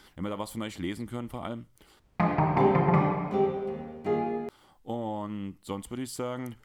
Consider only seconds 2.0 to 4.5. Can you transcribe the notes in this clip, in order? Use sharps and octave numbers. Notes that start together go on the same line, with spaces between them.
D3 F3 G#3
D#3 G3
A#2 D3 G#3 C4 G4
D3 F3
F3
D3 D#3 G3
G#3 C4 G4
D#2
D#3 A#3 F4 G#4